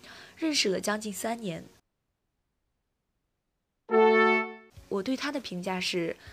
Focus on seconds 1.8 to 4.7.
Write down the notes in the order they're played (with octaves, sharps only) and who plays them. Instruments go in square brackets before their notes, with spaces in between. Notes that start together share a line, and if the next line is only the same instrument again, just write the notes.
[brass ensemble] A3 F#4 A4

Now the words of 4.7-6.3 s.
我对她的评价是